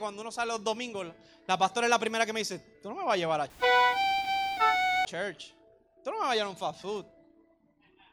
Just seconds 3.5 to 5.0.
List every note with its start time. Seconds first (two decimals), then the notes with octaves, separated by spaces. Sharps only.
3.62 B4 F#5
3.95 G5
4.27 G5
4.59 A4 F#5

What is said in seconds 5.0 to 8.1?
church. Tú no me vas a llevar a un fast food.